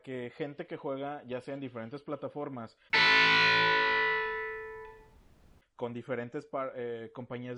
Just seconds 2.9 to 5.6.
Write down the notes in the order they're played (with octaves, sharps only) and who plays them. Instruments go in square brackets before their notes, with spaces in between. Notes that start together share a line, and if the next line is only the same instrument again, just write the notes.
[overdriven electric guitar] A4 B4